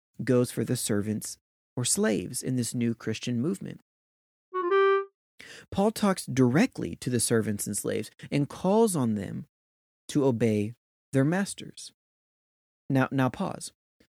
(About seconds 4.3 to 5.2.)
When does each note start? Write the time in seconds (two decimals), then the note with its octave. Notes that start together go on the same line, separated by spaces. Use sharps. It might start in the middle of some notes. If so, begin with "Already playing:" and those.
4.54 F#4
4.62 F4
4.71 G4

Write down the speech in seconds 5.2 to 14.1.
Paul talks directly to the servants and slaves and calls on them to obey their masters. Now, now pause.